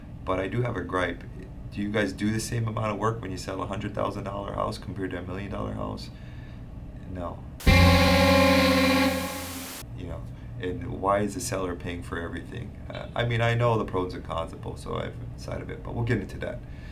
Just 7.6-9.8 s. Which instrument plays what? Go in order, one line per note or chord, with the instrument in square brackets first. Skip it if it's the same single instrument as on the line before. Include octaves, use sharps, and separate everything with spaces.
[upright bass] F2 F#3 [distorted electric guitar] C4 C#4